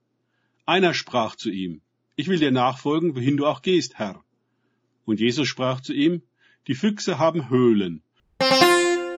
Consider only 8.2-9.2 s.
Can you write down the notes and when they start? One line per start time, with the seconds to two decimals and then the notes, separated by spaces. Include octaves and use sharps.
8.41 C4
8.51 C4
8.61 F4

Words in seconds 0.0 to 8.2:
Einer sprach zu ihm, ich will dir nachfolgen, wohin du auch gehst, Herr. Und Jesus sprach zu ihm, die Füchse haben Höhlen